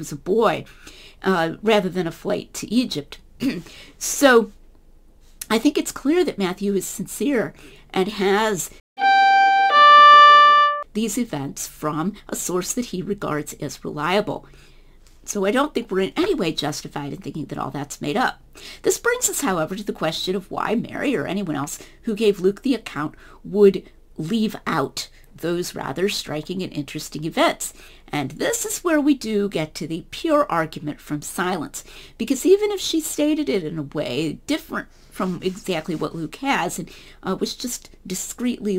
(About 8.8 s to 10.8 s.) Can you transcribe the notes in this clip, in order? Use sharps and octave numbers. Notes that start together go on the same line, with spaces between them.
G5
D5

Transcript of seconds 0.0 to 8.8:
was a boy, uh, rather than a flight to Egypt. so I think it's clear that Matthew is sincere and has